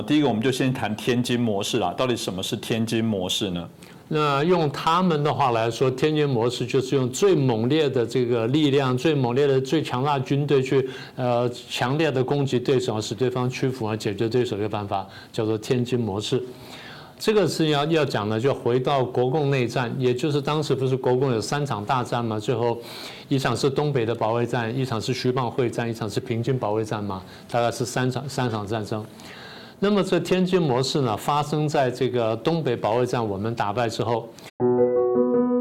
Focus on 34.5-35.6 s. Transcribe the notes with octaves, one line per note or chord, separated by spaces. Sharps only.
B2
B4
F#4
B3
B3